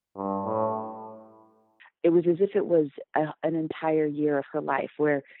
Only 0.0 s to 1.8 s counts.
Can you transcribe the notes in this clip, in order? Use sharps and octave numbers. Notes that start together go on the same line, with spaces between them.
G2
A2